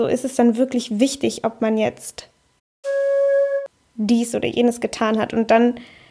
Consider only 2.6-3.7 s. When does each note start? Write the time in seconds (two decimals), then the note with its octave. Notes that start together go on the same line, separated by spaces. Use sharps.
2.84 C#5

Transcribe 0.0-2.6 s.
so ist es dann wirklich wichtig, ob man jetzt